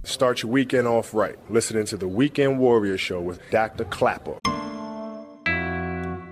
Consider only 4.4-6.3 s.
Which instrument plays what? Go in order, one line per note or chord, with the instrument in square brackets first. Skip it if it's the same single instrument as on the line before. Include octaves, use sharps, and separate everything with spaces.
[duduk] A3 [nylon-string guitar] A#3 D4 [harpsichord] C6
[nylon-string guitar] F2 [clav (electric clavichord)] E4 [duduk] F#4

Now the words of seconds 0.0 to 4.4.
Start your weekend off right. Listening to the Weekend Warrior Show with Dr. Klapper.